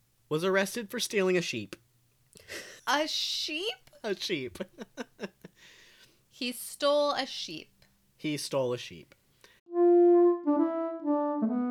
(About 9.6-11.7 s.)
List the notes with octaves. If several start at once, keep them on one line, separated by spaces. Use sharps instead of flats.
F4
D4
E4
D4
A3
B3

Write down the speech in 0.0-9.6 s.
was arrested for stealing a sheep. A sheep? A sheep. He stole a sheep. he stole a sheep,